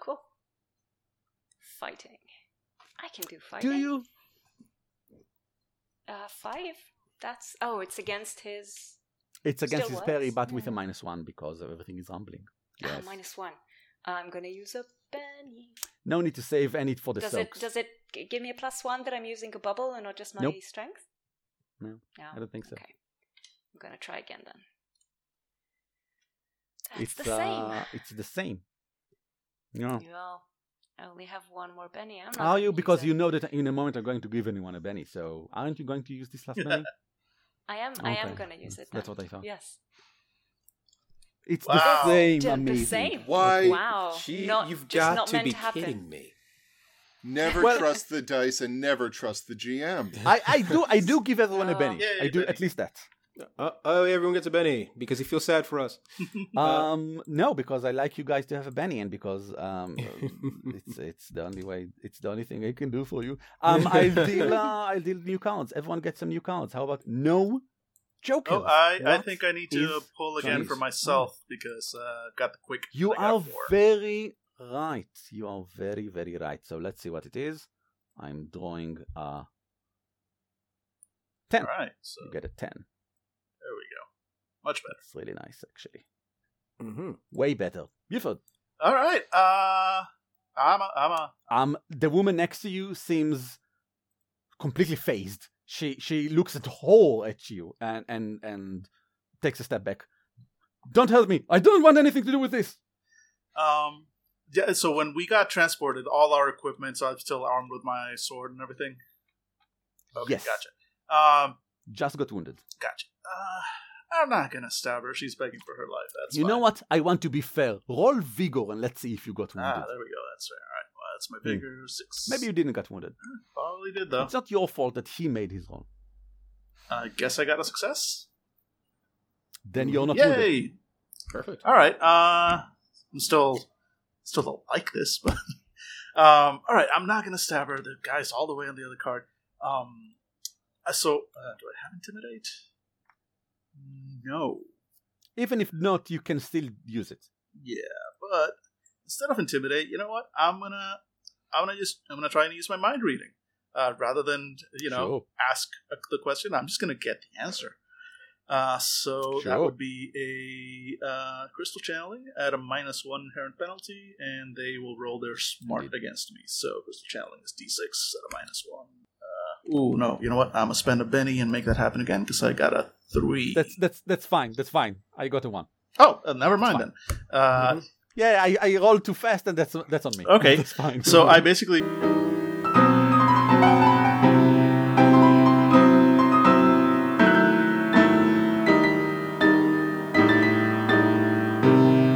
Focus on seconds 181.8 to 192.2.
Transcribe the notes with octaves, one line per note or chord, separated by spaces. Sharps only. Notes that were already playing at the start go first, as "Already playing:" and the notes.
Already playing: E3 G3 D#4
E3 G3 D#4
E6
B2 F#3 C4 D#6
D#6
C6
B5
C6
B2 F#3 C4 A5
F#5
G5
A5
B5
G5
C3 F#3 C4 E4 G5
C3 F#3 C4 E4 G5
C6
B5
C6
F#3 C4 E4 D#6
C6
D#6
F#3 C4 E4 E6
D#3 F#3 A3 E4 G6
F#6
G6
D#3 F#3 A3 E4 A6
D#3 G3 D#4 B6
B6
D#3 G3 D#4 A6
A2 G3 D#4 B6
A6
B6
A2 G3 D#4 A6
C3 D#3 G3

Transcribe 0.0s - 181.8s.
cool. Fighting. I can do fighting. Do you? Uh, five. That's oh, it's against his It's against Still his parry, works, but with a minus one because everything is rumbling. ah, minus one. I'm gonna use a Benny. No need to save any for the Does soaks. it does it g- give me a plus one that I'm using a bubble and not just my Nope. strength? No, No. I don't think so. Okay. I'm gonna try again then. That's It's the same. uh, it's the same. No. Well, I only have one more Benny. I'm not Are you? Because you know that in a moment I'm going to give anyone a Benny. So aren't you going to use this last Benny? I am. I am gonna use it. That's then. what I thought. Yes. It's Wow. the same. The- the amazing. same. Why? Wow. Gee, not, you've just got not to be to kidding me. Never Well- trust the dice and never trust the GM. I, I do I do give everyone a oh. penny. Benny. Yay, I do Benny. at least that. Uh, oh, everyone gets a Benny because he feels sad for us. Um, no, because I like you guys to have a Benny, and because um, it's it's the only way. It's the only thing I can do for you. Um, I'll deal uh, I'll deal new cards. Everyone gets some new cards. How about no jokers? Oh, I, I think I need to pull again for Chinese? myself because uh, got the quick. You are very right. You are very, very right. So let's see what it is. I'm drawing a 10. All right, so You get a 10. There we go. Much better. That's really nice, actually. Mm-hmm. Way better. Buford. All right. Uh, I'm a, I'm a. Um, the woman next to you seems completely phased. She she looks at whole at you and and and takes a step back. Don't help me. I don't want anything to do with this. Um, yeah. So when we got transported, all our equipment. So I'm still armed with my sword and everything. Okay, Yes. gotcha. Um, Just got wounded. gotcha. Uh, I'm not gonna stab her. She's begging for her life. That's you know what? I want to be fair. Roll vigor and let's see if you got wounded. Ah, there we go. That's fair. All right. Well, that's my vigor six. Maybe you didn't get wounded. probably did though. It's not your fault that he made his roll. I guess I got a success. Then you're not wounded. Yay! Perfect. All right. Uh, I'm still still don't like this, but um, all right. I'm not gonna stab her. The guy's all the way on the other card. Um, so uh, do I have intimidate? No. Even if not, you can still use it. Yeah, but instead of intimidate, you know what? I'm gonna I'm gonna just I'm gonna try and use my mind reading. Uh, rather than you know Sure. ask a, the question, I'm just gonna get the answer. Uh, so that would be a uh, crystal channeling at a minus one inherent penalty, and they will roll their smart against me. So crystal channeling is d6 at a minus one. Ooh, no, you know what? I'm gonna spend a Benny and make that happen again because I got a three. That's that's that's fine. That's fine. I got a one. oh, uh, never mind then. Uh, Yeah, I, I rolled too fast, and that's that's on me. Okay. that's fine. So I basically